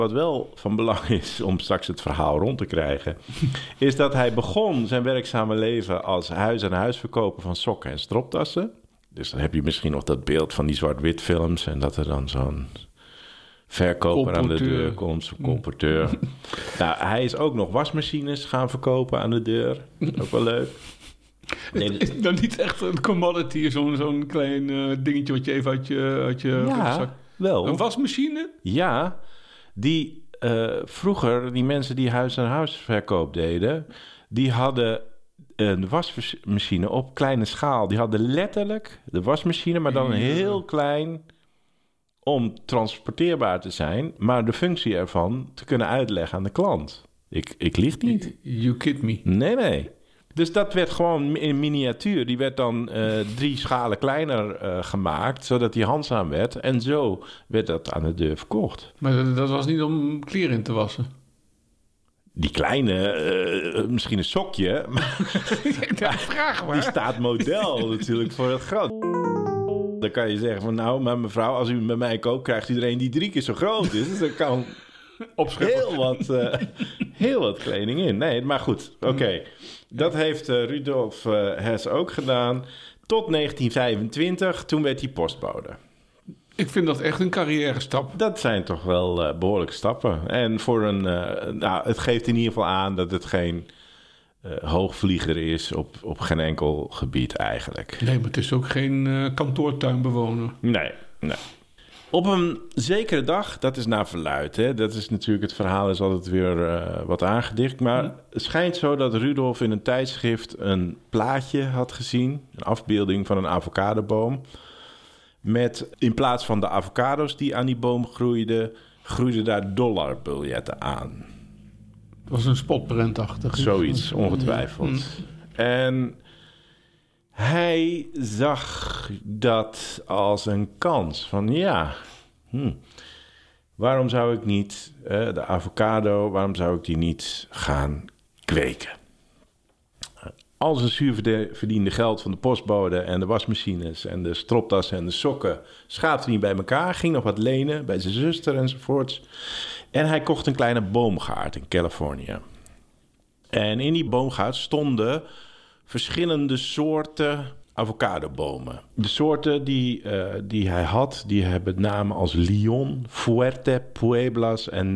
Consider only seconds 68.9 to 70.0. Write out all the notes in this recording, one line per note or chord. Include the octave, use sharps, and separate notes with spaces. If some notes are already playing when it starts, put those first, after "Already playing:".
Already playing: A3
F3 C5
B4
G#2 A#4
G#4
A1 G4
G#3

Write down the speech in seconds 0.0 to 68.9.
Wat wel van belang is om straks het verhaal rond te krijgen, is dat hij begon zijn werkzame leven als huis- en huisverkoper van sokken en stroptassen. Dus dan heb je misschien nog dat beeld van die zwart-wit films en dat er dan zo'n verkoper aan de deur komt, zo'n colporteur. nou, hij is ook nog wasmachines gaan verkopen aan de deur. Ook wel leuk. Nee, Is dan niet echt een commodity, zo'n zo'n klein eh, dingetje wat je even uit je, uit je ja. Wel. Een wasmachine? Ja, die eh, vroeger, die mensen die huis aan huis verkoop deden, die hadden een wasmachine op kleine schaal. Die hadden letterlijk de wasmachine, maar dan heel klein om transporteerbaar te zijn, maar de functie ervan te kunnen uitleggen aan de klant. Ik, ik lieg niet. You kid me. Nee, nee. Dus dat werd gewoon in miniatuur. Die werd dan eh, drie schalen kleiner eh, gemaakt, zodat die handzaam werd. En zo werd dat aan de deur verkocht. Maar dat, dat was niet om kleren in te wassen. Die kleine, eh, misschien een sokje, maar Ja, vraag die staat model natuurlijk voor het groot.